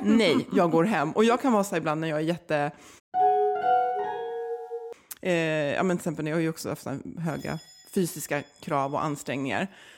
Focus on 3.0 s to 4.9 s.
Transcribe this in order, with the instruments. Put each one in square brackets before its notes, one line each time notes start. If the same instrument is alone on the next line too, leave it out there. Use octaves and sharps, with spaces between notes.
[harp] F#5
[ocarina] G#4 [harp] G#5
[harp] F5
[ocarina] B4 [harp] F#5
[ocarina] G#4 [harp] A#5
[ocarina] A#4 [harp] G#5